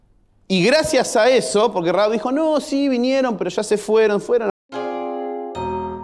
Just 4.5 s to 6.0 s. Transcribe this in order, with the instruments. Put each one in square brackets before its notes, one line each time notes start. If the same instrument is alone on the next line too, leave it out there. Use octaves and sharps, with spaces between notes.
[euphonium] C4 [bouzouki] F4 G#4 D5
[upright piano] E1 [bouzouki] D#5 [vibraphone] A#5